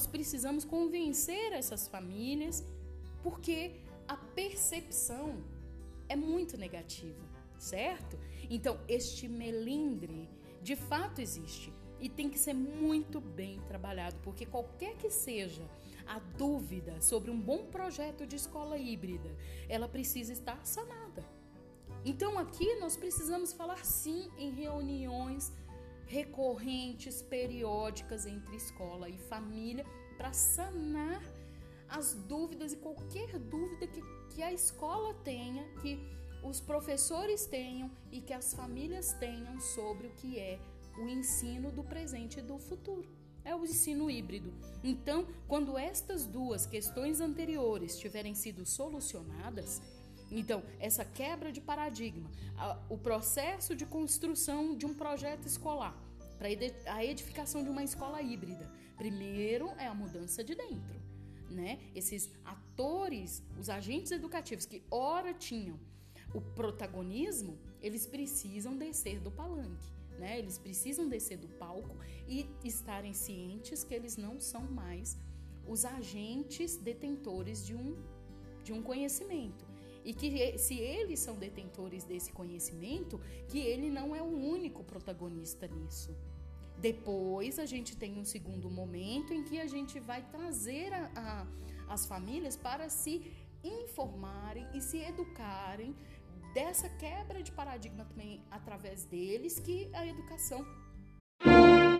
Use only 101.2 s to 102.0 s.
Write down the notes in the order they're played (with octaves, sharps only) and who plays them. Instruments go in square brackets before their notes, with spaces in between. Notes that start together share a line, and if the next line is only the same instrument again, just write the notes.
[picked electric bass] D2 D3 A#3 D4 [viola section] F4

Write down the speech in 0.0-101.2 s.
precisamos convencer essas famílias porque a percepção é muito negativa, certo? Então, este melindre de fato existe e tem que ser muito bem trabalhado, porque qualquer que seja a dúvida sobre um bom projeto de escola híbrida, ela precisa estar sanada. Então, aqui nós precisamos falar sim em reuniões recorrentes, periódicas entre escola e família para sanar as dúvidas e qualquer dúvida que, que a escola tenha, que os professores tenham e que as famílias tenham sobre o que é o ensino do presente e do futuro. É o ensino híbrido. Então, quando estas duas questões anteriores tiverem sido solucionadas, então, essa quebra de paradigma, o processo de construção de um projeto escolar para a edificação de uma escola híbrida. Primeiro é a mudança de dentro. Né? Esses atores, os agentes educativos que ora tinham o protagonismo, eles precisam descer do palanque. Né? Eles precisam descer do palco e estarem cientes que eles não são mais os agentes detentores de um, de um conhecimento. E que se eles são detentores desse conhecimento, que ele não é o único protagonista nisso. Depois a gente tem um segundo momento em que a gente vai trazer a, a, as famílias para se informarem e se educarem dessa quebra de paradigma também através deles que a educação